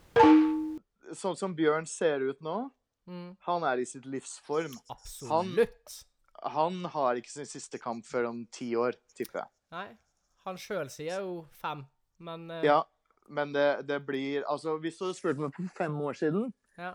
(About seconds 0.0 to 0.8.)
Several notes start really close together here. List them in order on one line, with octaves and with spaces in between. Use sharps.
A#4 A5 D#4